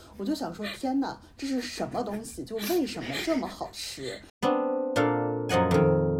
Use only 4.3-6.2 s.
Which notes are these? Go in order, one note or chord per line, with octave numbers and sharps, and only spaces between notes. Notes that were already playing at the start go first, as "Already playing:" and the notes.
B3 C4 D4
A#2 D4 A4 F5
F#2 F3 D#5 F#5 G#5
F2 D#3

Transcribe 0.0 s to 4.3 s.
我就想说天哪，这是什么东西？就为什么这么好吃？